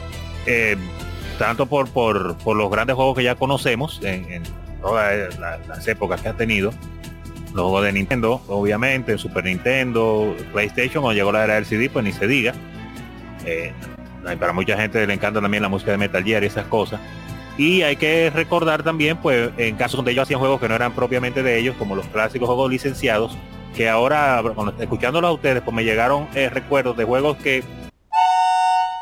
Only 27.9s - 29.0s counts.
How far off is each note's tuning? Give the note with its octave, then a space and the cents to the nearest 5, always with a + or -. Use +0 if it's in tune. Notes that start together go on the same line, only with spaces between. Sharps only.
F#5 +0 A#5 -30